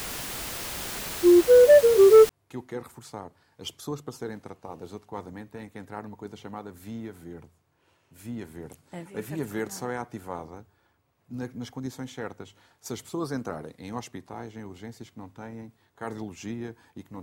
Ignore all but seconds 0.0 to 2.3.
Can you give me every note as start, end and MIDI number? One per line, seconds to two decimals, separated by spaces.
1.23 1.39 65
1.48 1.64 71
1.68 1.77 74
1.83 1.93 70
1.97 2.10 67
2.11 2.21 69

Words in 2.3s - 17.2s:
que eu quero reforçar. As pessoas, para serem tratadas adequadamente, têm que entrar numa coisa chamada via verde. Via verde. A via, a via verde só é ativada nas condições certas. Se as pessoas entrarem em hospitais, em urgências que não têm cardiologia e que não